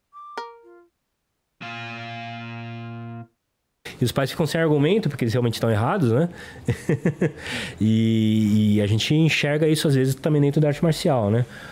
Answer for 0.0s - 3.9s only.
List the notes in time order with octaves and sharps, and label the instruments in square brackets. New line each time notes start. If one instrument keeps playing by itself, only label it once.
[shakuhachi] D6
[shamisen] A#4
[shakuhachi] F4
[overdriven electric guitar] A#2 F4